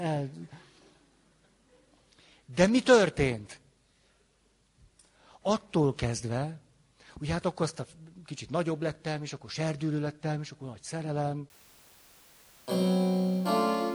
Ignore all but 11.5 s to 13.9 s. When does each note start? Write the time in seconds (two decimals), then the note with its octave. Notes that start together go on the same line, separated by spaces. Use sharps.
12.68 B2 F#3 C4
13.46 A3 C#4 D4 F4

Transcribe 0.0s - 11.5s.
el... De mi történt? Attól kezdve, ugye hát akkor azt kicsit nagyobb lettem, és akkor serdülő lettem, és akkor nagy szerelem,